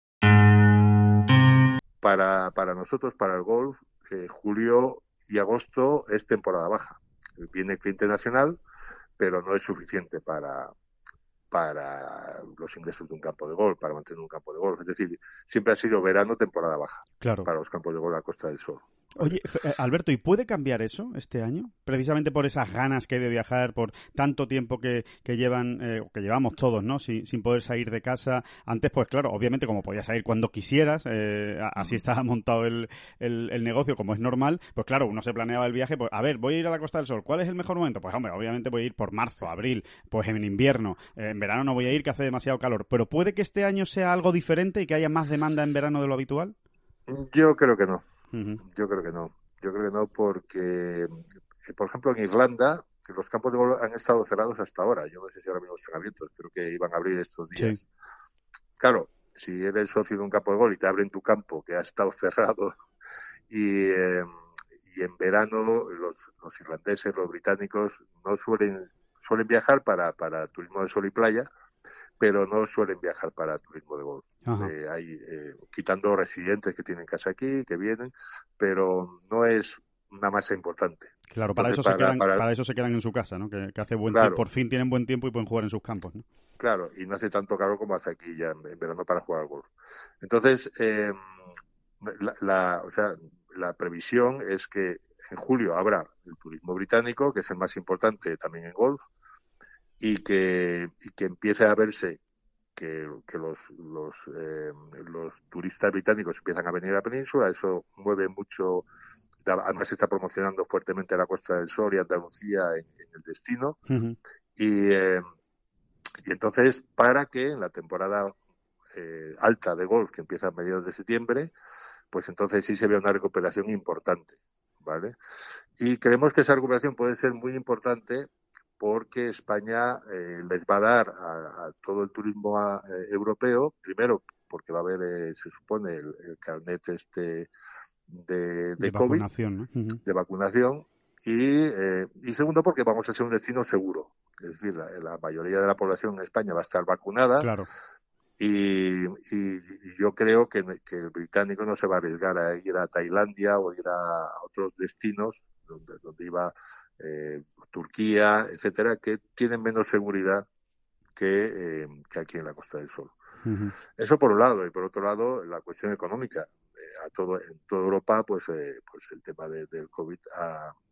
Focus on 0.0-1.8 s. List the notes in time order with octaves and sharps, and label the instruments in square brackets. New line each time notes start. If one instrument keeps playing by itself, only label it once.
[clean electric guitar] G#2
C3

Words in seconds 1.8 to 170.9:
para, para nosotros, para el golf, eh, julio y agosto es temporada baja. Viene el cliente nacional, pero no es suficiente para, para los ingresos de un campo de golf, para mantener un campo de golf. Es decir, siempre ha sido verano, temporada baja claro. para los campos de golf a la Costa del Sol. Oye, eh, Alberto, ¿y puede cambiar eso este año? Precisamente por esas ganas que hay de viajar, por tanto tiempo que, que llevan, eh, que llevamos todos, ¿no? Sin, poder salir de casa. Antes, pues claro, obviamente como podías salir cuando quisieras, eh, así estaba montado el, el, negocio como es normal, pues claro, uno se planeaba el viaje, pues a ver, voy a ir a la Costa del Sol, ¿cuál es el mejor momento? Pues hombre, obviamente voy a ir por marzo, abril, pues en invierno, en verano no voy a ir que hace demasiado calor, pero puede que este año sea algo diferente y que haya más demanda en verano de lo habitual? Yo creo que no. Uh -huh. Yo creo que no. Yo creo que no, porque, por ejemplo, en Irlanda, los campos de golf han estado cerrados hasta ahora. Yo no sé si ahora mismo están abiertos, creo que iban a abrir estos días. Sí. Claro, si eres socio de un campo de golf y te abren tu campo que ha estado cerrado y, eh, y en verano los, los, irlandeses, los británicos no suelen suelen viajar para, para turismo de sol y playa, pero no suelen viajar para turismo de golf. Eh, hay, eh, quitando residentes que tienen casa aquí, que vienen, pero no es una masa importante. Claro, para, Entonces, eso, para, se quedan, para... para, eso se quedan en su casa, ¿no? Que, que hace buen claro. tiempo, por fin tienen buen tiempo y pueden jugar en sus campos, ¿no? Claro, y no hace tanto calor como hace aquí ya en, verano para jugar al golf. Entonces, eh, la, la, o sea, la previsión es que en julio habrá el turismo británico, que es el más importante también en golf, y que, y que empiece a verse que, que los, los, eh, los turistas británicos empiezan a venir a la península, eso mueve mucho, además se está promocionando fuertemente la Costa del Sol y Andalucía en, en el destino, uh -huh. y, eh, y entonces para que en la temporada eh, alta de golf, que empieza a mediados de septiembre, pues entonces sí se ve una recuperación importante, ¿vale? Y creemos que esa recuperación puede ser muy importante porque España eh, les va a dar a, a todo el turismo a, eh, europeo, primero porque va a haber, eh, se supone, el, el, carnet este de, de, de COVID, vacunación, ¿no? uh -huh. de vacunación, y, eh, y segundo porque vamos a ser un destino seguro. Es decir, la, la, mayoría de la población en España va a estar vacunada. Claro. Y, y, y, yo creo que, que, el británico no se va a arriesgar a ir a Tailandia o ir a otros destinos donde, donde iba eh, Turquía, etcétera, que tienen menos seguridad que, eh, que aquí en la Costa del Sol. Uh -huh. Eso por un lado, y por otro lado, la cuestión económica. Eh, a todo, en toda Europa, pues, eh, pues el tema de, del COVID ha,